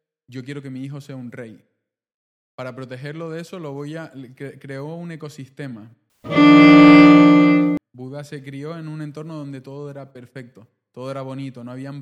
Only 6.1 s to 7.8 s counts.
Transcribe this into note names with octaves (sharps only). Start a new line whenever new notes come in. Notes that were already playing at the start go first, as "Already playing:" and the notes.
D#3 F3 D4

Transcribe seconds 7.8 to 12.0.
Buda se crió en un entorno donde todo era perfecto, todo era bonito, no habían